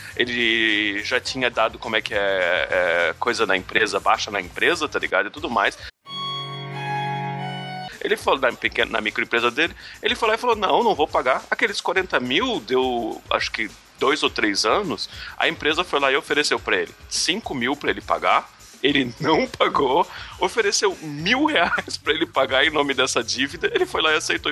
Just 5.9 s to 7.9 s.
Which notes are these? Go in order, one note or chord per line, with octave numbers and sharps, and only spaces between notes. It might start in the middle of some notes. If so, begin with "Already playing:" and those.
C#3 F#3 D#4 C#6
G#5
F#5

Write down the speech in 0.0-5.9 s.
Ele já tinha dado como é que é, é coisa na empresa, baixa na empresa, tá ligado? E tudo mais.